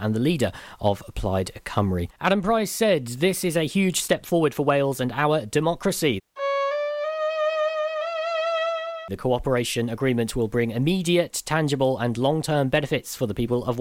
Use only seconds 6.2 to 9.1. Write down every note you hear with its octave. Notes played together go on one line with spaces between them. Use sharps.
C#5
D5
D#5
E5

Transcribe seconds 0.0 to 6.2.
and the leader of Plaid Cymru. Adam Price said, This is a huge step forward for Wales and our democracy.